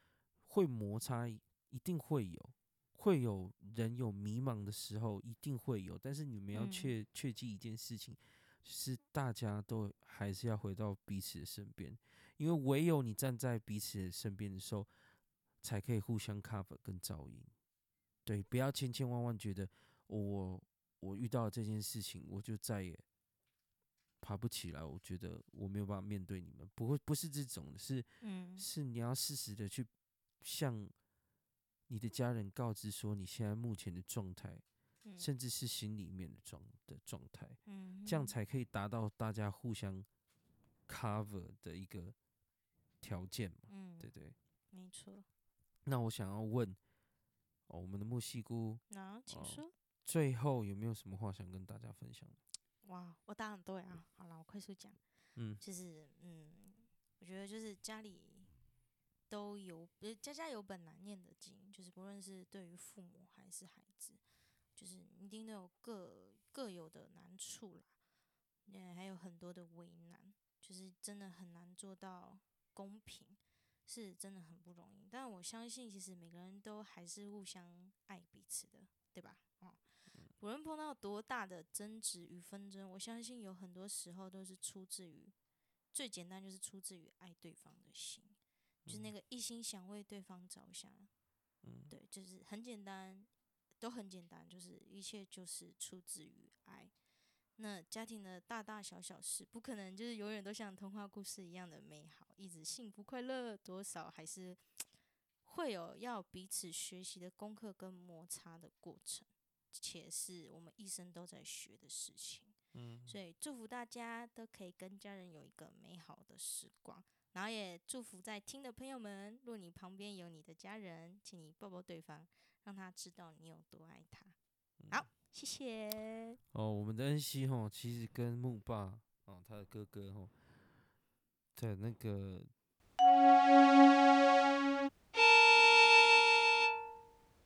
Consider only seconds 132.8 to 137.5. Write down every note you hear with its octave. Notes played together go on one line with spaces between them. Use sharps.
C#4 F#5
A#4 A5